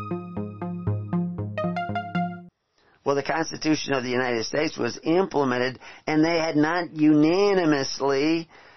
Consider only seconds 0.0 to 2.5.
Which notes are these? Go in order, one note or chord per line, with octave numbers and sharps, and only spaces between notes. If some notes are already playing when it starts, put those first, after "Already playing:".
Already playing: G#2 D#6
F3
G#2
F3
G#2
F3
G#2
D#5
F3
F5
G#2
F5
F3 F5